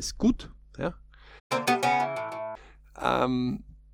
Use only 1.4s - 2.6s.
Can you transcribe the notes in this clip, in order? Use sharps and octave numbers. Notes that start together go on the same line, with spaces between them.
D3 A#3 C4
G3 A3 B3
C#3 B3 C#4
E3
A2
A2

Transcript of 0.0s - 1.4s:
ist gut. Ja?